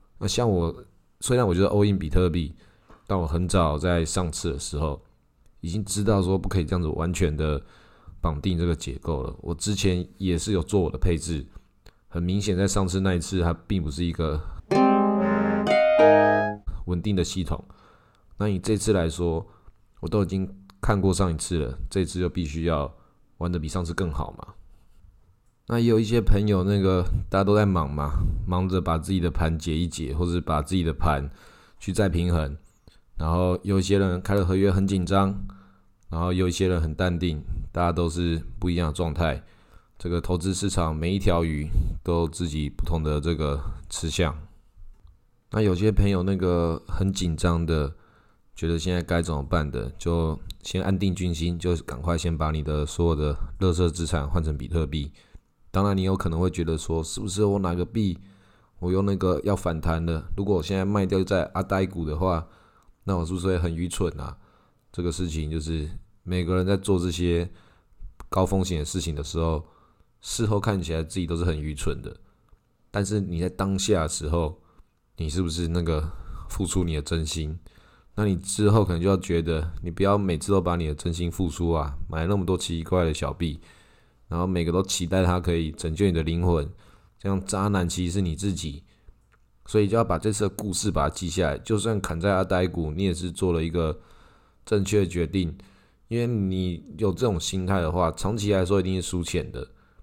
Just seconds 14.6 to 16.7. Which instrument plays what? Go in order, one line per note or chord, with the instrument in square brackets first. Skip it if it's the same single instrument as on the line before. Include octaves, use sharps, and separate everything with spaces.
[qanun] G3 C4 [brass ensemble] G#3
[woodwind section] F2 D#3 F#3
[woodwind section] D#5 [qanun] F5 F#5
[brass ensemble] G#2 E5 G#5 [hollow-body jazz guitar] D#4 A#4